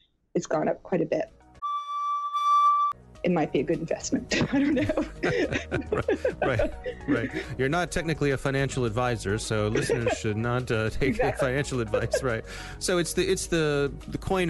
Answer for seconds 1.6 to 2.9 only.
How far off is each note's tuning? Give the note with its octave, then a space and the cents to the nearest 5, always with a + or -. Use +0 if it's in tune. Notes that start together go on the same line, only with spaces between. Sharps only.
D6 -20
D6 -15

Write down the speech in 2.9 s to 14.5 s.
It might be a good investment. I don't know. right, right, right. You're not technically a financial advisor, so listeners should not uh, take exactly. financial advice. Right. So it's the it's the the coin